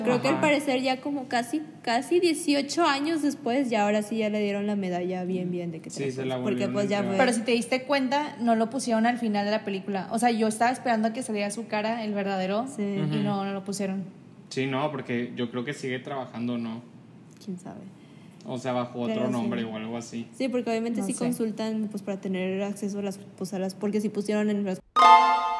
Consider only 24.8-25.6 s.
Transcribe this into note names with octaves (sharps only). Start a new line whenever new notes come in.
F5 A5 C6 D#6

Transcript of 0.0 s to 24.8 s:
creo que al parecer ya como casi casi 18 años después, ya ahora sí ya le dieron la medalla bien bien de que Sí, se la Porque pues ya fue... Pero si te diste cuenta, no lo pusieron al final de la película. O sea, yo estaba esperando a que saliera su cara, el verdadero, Sí. y no, no lo pusieron. Sí, no, porque yo creo que sigue trabajando, ¿no? quién sabe. O sea, bajo otro Pero sí. nombre o algo así. Sí, porque obviamente No sí sé. consultan pues para tener acceso a las pues, a las porque si pusieron en los